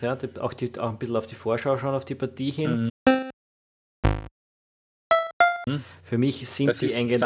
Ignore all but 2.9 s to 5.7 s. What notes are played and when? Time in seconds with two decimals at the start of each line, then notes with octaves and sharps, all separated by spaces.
3.07 C4
4.04 G#1
5.11 E5
5.40 F5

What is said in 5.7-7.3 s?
Mhm. Für mich sind das die Engländer.